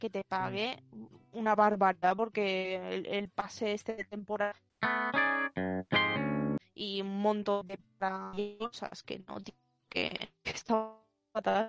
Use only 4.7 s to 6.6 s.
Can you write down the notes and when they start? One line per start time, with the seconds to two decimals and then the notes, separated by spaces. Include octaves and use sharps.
4.83 A3 B3
5.14 C#4 D#4 G#4 D5
5.57 F#2
5.92 F2 G#2 G#3 G4 A4 C6
6.16 D2 C#4